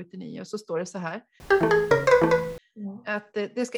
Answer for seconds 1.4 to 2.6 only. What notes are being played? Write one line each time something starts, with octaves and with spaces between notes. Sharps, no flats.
G4
E3 A3
G#4
C#3 A#4
C5
B4
E3 A3
B4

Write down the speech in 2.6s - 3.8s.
mm. att eh, det ska